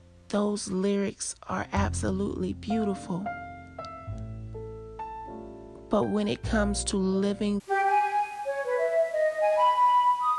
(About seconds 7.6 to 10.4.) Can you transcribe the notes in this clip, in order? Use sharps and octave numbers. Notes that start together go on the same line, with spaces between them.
G4
G#5
C#5
B4
E5
D#5
G#5
B5
B5
D#6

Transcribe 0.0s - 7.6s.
Those lyrics are absolutely beautiful. But when it comes to living